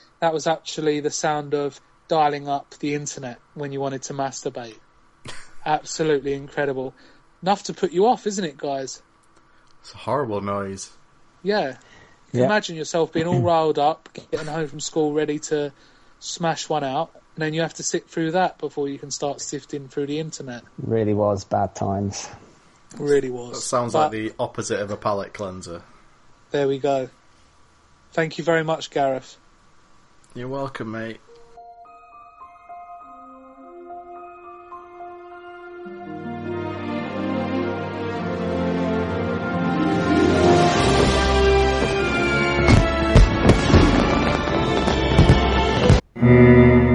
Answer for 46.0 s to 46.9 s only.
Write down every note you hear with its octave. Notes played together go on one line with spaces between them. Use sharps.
D#2 B2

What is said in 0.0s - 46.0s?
that was actually the sound of dialing up the internet when you wanted to masturbate. Absolutely incredible. Enough to put you off, isn't it, guys? It's a horrible noise. Yeah. You Yeah. imagine yourself being all riled up, getting home from school ready to smash one out, and then you have to sit through that before you can start sifting through the internet. Really was bad times. Really was. That sounds But like the opposite of a palate cleanser. There we go. Thank you very much, Gareth. You're welcome, mate.